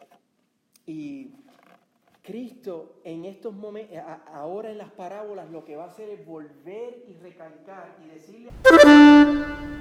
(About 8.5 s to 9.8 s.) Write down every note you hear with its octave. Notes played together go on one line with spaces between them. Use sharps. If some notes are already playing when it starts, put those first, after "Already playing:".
C5
E4
D5
D4